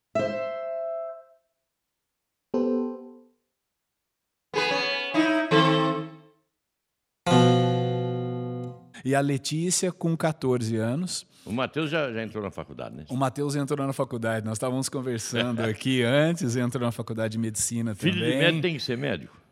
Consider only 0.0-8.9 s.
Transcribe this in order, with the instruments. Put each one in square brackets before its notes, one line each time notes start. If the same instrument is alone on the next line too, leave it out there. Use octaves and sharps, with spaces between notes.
[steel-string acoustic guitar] C5 E5
[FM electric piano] B3 G4 A4 B4 C5
[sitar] B3 G#4 B4
B3 C#4
D#4 E4
D#3 C4 A4
[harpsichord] B2 F3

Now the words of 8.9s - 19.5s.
e a Letícia, com 14 anos. O Matheus já, já, entrou na faculdade, né? O Matheus entrou na faculdade. Nós estávamos conversando aqui antes, entrou na faculdade de medicina Filho também. Filho de médico tem que ser médico?